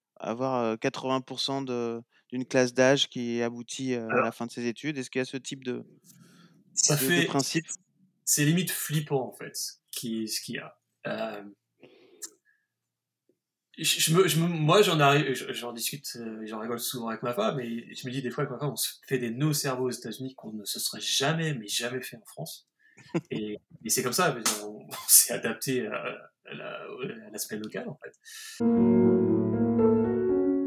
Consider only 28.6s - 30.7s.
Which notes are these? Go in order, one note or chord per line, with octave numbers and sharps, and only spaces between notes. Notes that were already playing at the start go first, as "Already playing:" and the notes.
Already playing: A2 A#3
F#3
A2
A2
A#3
A4
F#4
C#4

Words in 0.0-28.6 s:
avoir 80% de d'une classe d'âge qui aboutit à la fin de ses études? Est-ce qu'il y a ce type de, ça fait, principe? C'est limite flippant en fait, qui, ce qu'il y a je me, je moi, j'en arrive, j'en discute, euh, j'en rigole souvent avec ma femme, mais je me dis des fois avec ma femme, on se fait des nœuds cerveaux aux États-Unis qu'on ne se serait jamais, mais jamais fait en France. Et, et c'est comme ça, on, on s'est adapté à, à l'aspect local, en fait.